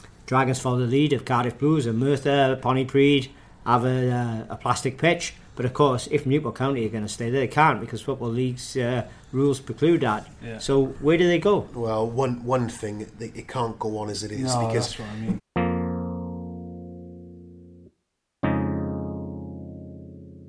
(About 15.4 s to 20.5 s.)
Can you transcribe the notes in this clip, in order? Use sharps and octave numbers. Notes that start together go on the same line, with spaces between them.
F2 F3 A#3
F2 C#3 G#3 D#4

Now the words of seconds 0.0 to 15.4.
Dragons follow the lead of Cardiff Blues and Merthyr, Pontypridd have a, uh, a, plastic pitch. But of course, if Newport County are going to stay there, they can't because Football League's uh, rules preclude that. Yeah. So where do they go? Well, one one thing it can't go on as it is no, because I mean.